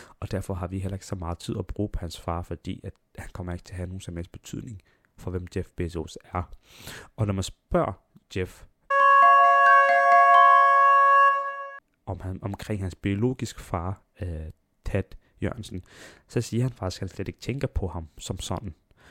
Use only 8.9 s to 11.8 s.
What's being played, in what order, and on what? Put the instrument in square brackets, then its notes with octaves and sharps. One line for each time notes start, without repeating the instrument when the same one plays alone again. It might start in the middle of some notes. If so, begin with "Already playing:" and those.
Already playing: [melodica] C#5
[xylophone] C6
F5
F5
G6
F5
F5
C6